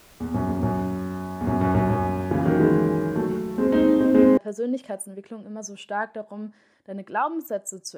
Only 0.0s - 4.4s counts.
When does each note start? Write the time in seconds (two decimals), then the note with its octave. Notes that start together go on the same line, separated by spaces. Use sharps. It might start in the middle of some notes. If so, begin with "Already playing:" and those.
0.20 E2
0.34 F#2
0.48 E2
0.63 F#2
1.41 E2
1.47 F#2
1.61 F#2
1.75 F#2
1.89 F#2
2.31 C#3 E3
2.45 D#3 F#3
2.60 E3 G#3
3.16 F#3 A3
3.58 G#3 C4
3.72 C4 D#4
4.01 C4 D#4
4.14 G#3 C4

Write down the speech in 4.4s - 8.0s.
Persönlichkeitsentwicklung immer so stark darum, deine Glaubenssätze zu